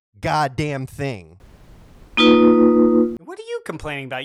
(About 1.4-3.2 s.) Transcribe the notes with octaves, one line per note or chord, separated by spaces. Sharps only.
A#3 D#4 F4 B4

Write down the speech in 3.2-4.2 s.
What are you complaining about?